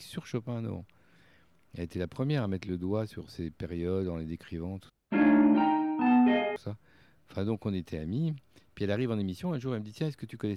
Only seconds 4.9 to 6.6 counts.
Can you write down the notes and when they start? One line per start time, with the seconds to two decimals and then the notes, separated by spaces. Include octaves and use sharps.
5.12 A3 D4 D#4 F4 C#5 F5
5.55 D#4 G5 A#5
5.99 B3 A5
6.26 G#4 D#5 F5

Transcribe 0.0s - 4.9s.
sur Chopin à Nohant. Elle été la première à mettre le doigt sur ces périodes en les décrivant, tout